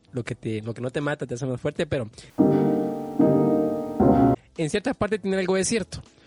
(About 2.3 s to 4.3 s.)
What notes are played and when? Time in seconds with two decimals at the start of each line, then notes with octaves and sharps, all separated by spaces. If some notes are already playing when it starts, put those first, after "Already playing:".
2.38 D3 G3 A#3 D#4
3.19 D3 G3 A#3 D#4
4.00 C#2 B2 G#3 C#4 F4